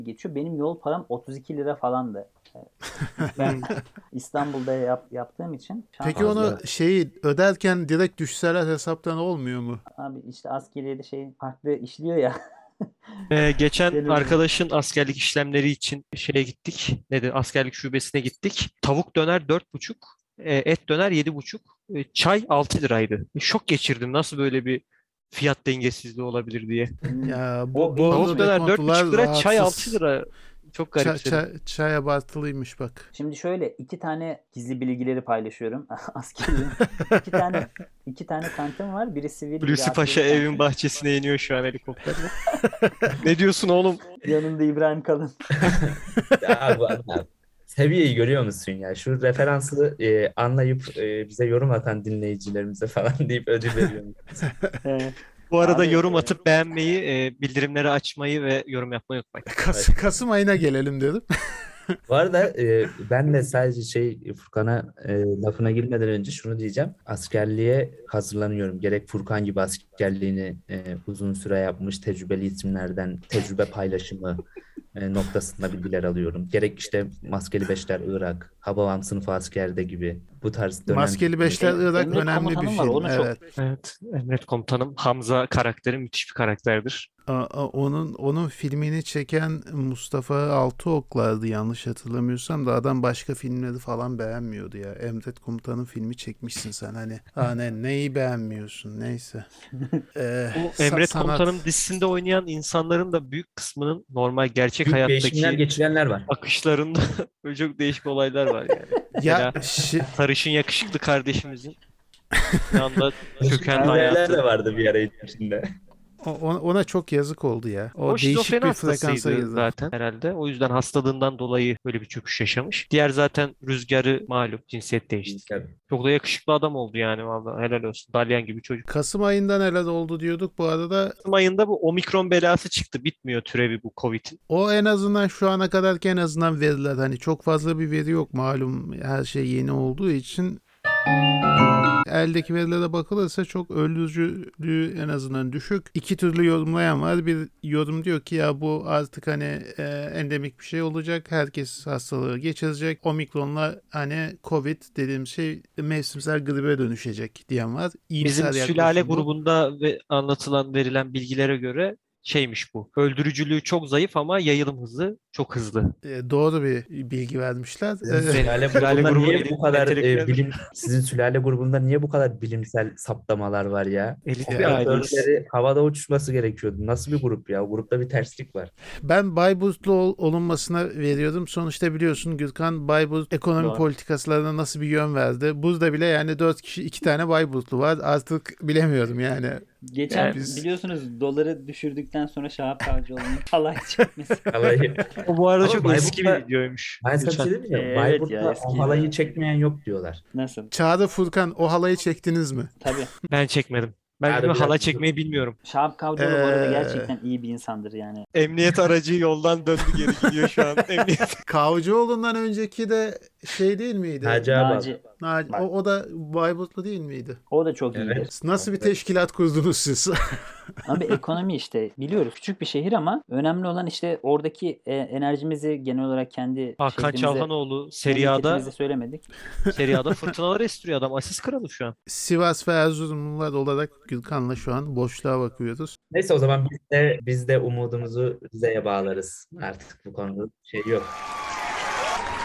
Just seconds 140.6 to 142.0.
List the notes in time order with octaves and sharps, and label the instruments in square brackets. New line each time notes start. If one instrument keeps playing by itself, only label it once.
[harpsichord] D5 D#5 A#5 [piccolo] A6
[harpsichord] D3 [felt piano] C#4 [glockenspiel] G#5
[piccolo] F7
[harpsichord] D2 F#3 F5 [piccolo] E6
[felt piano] A2 C3 [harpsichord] C5 D5 [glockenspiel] B5 C#7 E7
[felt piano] D4 [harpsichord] C#6 D#6 [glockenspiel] F6 C#7